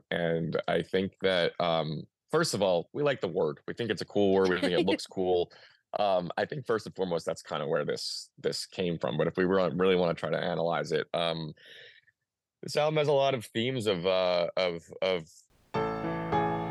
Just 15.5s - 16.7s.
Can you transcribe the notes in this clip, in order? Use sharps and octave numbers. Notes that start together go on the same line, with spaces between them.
A1 A4 A5
E3
A1 G#4 G#5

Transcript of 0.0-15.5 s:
and i think that um first of all we like the word we think it's a cool word we think it looks cool um i think first and foremost that's kind of where this this came from but if we really want to try to analyze it um this album has a lot of themes of uh of of